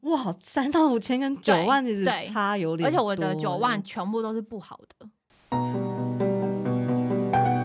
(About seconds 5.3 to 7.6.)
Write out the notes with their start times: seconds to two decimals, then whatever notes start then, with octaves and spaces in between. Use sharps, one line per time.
5.52 B2 A#5
5.74 G3
5.97 B2
6.20 G3
6.42 G3
6.65 B2
6.88 B2
7.10 G3
7.33 B2 G5
7.45 F#5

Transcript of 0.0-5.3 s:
哇，三到五千跟九万其实差有点，而且我的九万全部都是不好的，